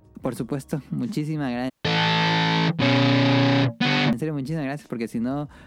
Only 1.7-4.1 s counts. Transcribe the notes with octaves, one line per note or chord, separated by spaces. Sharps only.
E3 A4
B2 C#4
D3 B3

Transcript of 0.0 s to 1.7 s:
por supuesto, muchísimas gracias.